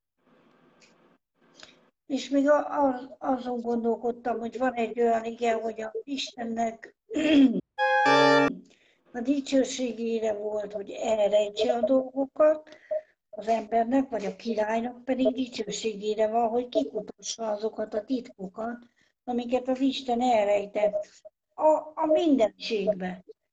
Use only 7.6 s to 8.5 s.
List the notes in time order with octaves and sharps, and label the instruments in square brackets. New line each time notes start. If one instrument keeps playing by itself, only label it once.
[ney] C5 [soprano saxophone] G#5
[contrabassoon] C#3 [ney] A#4 [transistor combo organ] D5 A5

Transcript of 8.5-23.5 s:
a dicsőségére volt, hogy elrejtse a dolgokat, az embernek, vagy a királynak pedig dicsőségére van, hogy kikutassa azokat a titkokat, amiket az Isten elrejtett a, a mindenségbe.